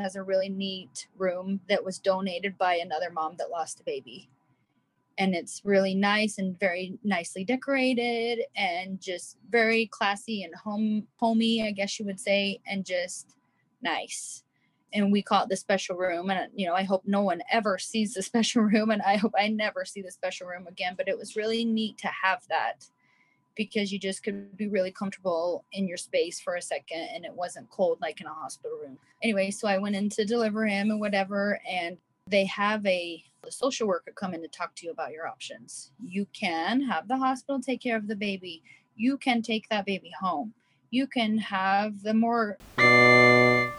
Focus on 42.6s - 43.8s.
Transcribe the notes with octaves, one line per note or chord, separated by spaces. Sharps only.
B2 D5 C7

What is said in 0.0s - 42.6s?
has a really neat room that was donated by another mom that lost a baby. And it's really nice and very nicely decorated and just very classy and home homey, I guess you would say, and just nice. And we call it the special room. And you know, I hope no one ever sees the special room, and I hope I never see the special room again. But it was really neat to have that because you just could be really comfortable in your space for a second and it wasn't cold like in a hospital room. Anyway, so I went in to deliver him and whatever, and they have a social worker come in to talk to you about your options. You can have the hospital take care of the baby. You can take that baby home. You can have the more